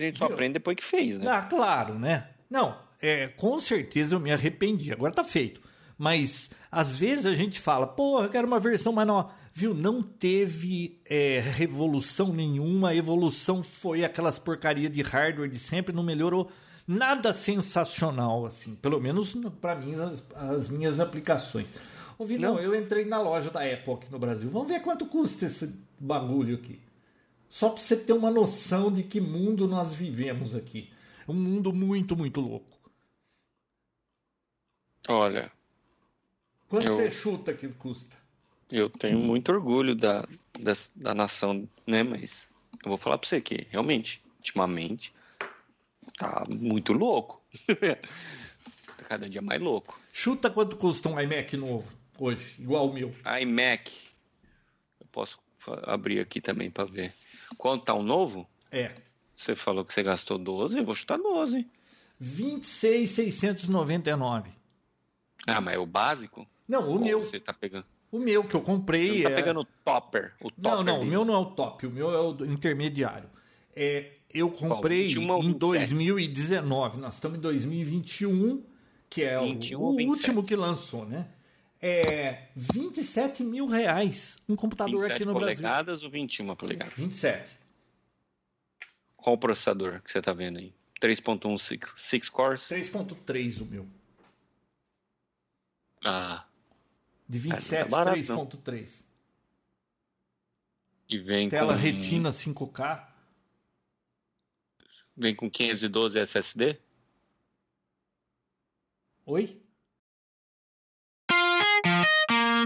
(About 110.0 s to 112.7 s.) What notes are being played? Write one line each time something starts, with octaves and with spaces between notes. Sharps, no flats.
F4
G#4
F3
D#5
A#3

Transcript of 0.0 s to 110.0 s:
gente só aprende depois que fez, né? Ah, claro, né? Não, é, com certeza eu me arrependi. Agora tá feito. Mas às vezes a gente fala, porra, eu quero uma versão mais nova. Viu? Não teve é, revolução nenhuma. A evolução foi aquelas porcaria de hardware de sempre, não melhorou nada sensacional, assim. Pelo menos para mim, as, as, minhas aplicações. Ouvi, não. não, eu entrei na loja da Apple aqui no Brasil. Vamos ver quanto custa esse bagulho aqui. Só para você ter uma noção de que mundo nós vivemos aqui. Um mundo muito, muito louco. Olha. Quanto eu, você chuta que custa? Eu tenho muito orgulho da, da, da nação, né? Mas eu vou falar pra você que, realmente, ultimamente, tá muito louco. tá cada dia mais louco. Chuta quanto custa um iMac novo hoje, igual o meu. iMac. Eu posso abrir aqui também para ver. Quanto tá um novo? É. Você falou que você gastou 12, eu vou chutar 12. 26,699. Ah, mas é o básico? Não, o meu. Você tá pegando? O meu que eu comprei. Você tá é... pegando o topper, o topper. Não, não, dele. o meu não é o top, o meu é o intermediário. É, eu comprei Qual, em 2019, nós estamos em 2021, que é 21, o, o último que lançou, né? É 27 mil reais um computador aqui no Brasil. polegadas ou 21 polegadas? 27. Qual o processador que você tá vendo aí? 3.1 6, 6 cores? 3.3 o meu. Ah. De 27, tá 3.3. E vem Tela com... Retina 5K. Vem com 512 SSD? Oi?